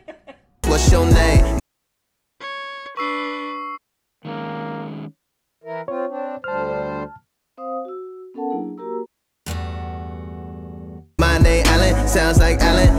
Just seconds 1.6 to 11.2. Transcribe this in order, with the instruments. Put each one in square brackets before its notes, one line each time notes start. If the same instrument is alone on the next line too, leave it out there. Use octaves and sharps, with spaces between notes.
[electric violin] C#5
[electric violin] D4 B4 [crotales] C#6 E6 C7
[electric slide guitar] D#3 G#3 C#4 [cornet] A#3
[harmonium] E3 E4 A#4
[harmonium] C4 F4 [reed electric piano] C#5
[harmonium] C4 D4
[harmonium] D2 G3 C5 [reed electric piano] A5 F6
[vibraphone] C4 C5 F5 D#6
F#4 E6
B3 C#4 A4 A#4 F#5 A5
F#3 A#3 D4 E4 G#4
A#3 F#4 G4 A#4 A#5 E6
[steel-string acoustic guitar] E2 G2 A3 F#4